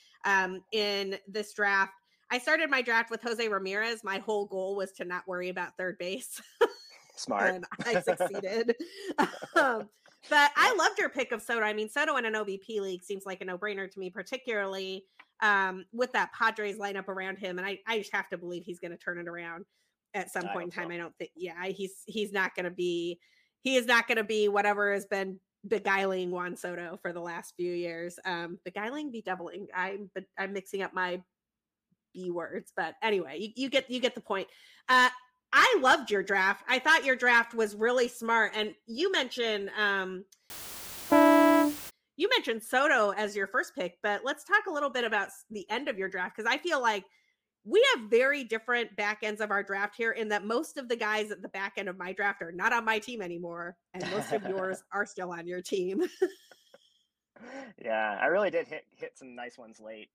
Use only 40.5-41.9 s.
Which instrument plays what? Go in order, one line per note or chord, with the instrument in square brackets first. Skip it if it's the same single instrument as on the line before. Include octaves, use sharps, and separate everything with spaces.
[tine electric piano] D4 [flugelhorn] E4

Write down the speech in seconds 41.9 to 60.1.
you mentioned Soto as your first pick, but let's talk a little bit about the end of your draft because I feel like we have very different back ends of our draft here in that most of the guys at the back end of my draft are not on my team anymore and most of yours are still on your team. yeah, I really did hit hit some nice ones late.